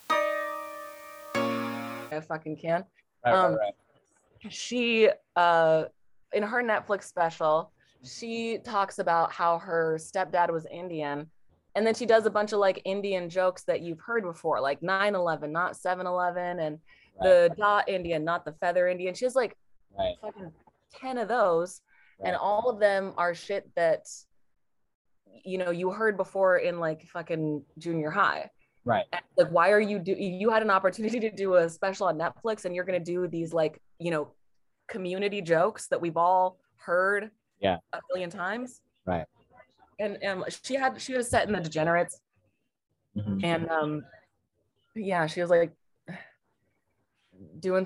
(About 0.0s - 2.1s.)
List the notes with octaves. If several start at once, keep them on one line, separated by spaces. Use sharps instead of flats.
D#4 D5 D#6
A#2 A#3 C#4 C#5